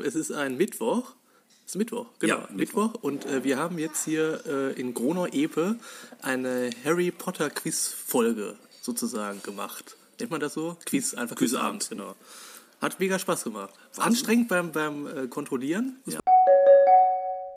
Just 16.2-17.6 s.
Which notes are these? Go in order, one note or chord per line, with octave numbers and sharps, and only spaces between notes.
F#5
C#5
C#5
F#5